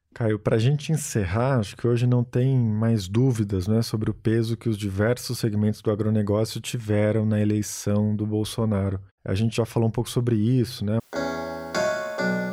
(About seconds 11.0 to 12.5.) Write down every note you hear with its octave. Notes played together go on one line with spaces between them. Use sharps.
E2 C#4
A3 F4 F#4 C#5 D#5 F5
B1 D4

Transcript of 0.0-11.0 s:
Caio, para a gente encerrar, acho que hoje não tem mais dúvidas né, sobre o peso que os diversos segmentos do agronegócio tiveram na eleição do Bolsonaro. A gente já falou um pouco sobre isso, né?